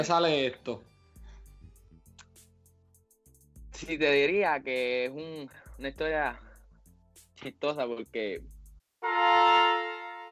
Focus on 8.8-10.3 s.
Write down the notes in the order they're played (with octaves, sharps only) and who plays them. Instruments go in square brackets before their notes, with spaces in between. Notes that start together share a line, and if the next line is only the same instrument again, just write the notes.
[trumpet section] F4 A4 F5 A#5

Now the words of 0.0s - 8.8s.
sale esto? Sí, te diría que es un- una historia chistosa porque